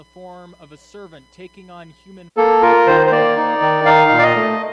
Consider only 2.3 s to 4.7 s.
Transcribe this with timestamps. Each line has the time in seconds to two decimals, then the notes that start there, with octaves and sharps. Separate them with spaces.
2.37 A#3 A4
2.62 F4 A#4
2.87 D#3 C5
3.06 C5
3.11 A#3 D5
3.37 D#4
3.62 D#3
3.85 D#4 F5
4.11 A#2
4.19 D5
4.23 D#5
4.36 A3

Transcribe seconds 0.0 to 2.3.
the form of a servant, taking on human